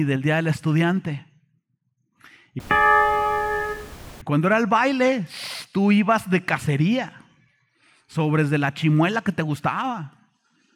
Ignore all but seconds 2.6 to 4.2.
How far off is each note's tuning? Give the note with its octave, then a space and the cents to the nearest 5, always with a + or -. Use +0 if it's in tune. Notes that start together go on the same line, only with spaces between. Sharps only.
G#4 +25 D5 +0